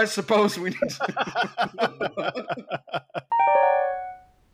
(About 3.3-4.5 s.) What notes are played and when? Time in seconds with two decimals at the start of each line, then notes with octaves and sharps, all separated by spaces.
3.32 A#5
3.39 G5
3.47 D5
3.55 C#5
3.63 F#5